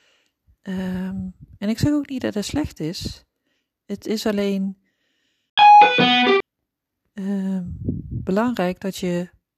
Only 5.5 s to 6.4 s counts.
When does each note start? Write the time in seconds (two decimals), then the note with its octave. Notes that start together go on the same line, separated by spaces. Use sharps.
5.59 G#5
5.82 B4
6.00 B3
6.27 G4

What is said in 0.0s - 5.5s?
Um, en ik zeg ook niet dat het slecht is. Het is alleen